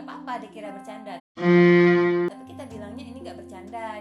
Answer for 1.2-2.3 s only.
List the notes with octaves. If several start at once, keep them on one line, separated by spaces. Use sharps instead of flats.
F3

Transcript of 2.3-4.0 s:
tapi kita bilangnya ini nggak bercanda